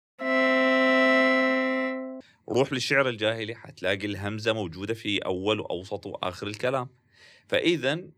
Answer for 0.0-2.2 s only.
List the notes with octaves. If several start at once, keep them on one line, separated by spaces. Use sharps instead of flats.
C4 E5